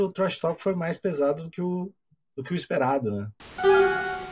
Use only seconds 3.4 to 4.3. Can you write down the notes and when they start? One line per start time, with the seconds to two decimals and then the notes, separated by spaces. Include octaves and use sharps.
3.58 F#5
3.64 G4
3.69 G#5
3.74 F5
3.79 F#4